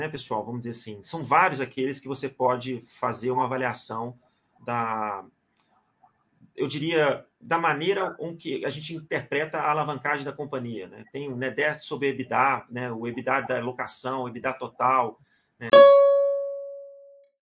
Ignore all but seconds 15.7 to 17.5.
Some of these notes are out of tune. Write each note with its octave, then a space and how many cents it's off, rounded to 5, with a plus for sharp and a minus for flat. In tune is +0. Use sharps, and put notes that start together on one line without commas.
C#5 +15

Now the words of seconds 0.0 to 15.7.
né, pessoal, vamos dizer assim, são vários aqueles que você pode fazer uma avaliação da, eu diria, da maneira com que a gente interpreta a alavancagem da companhia. Né? Tem o NEDET sobre o EBITDA, né? o EBITDA da locação, o EBITDA total, né?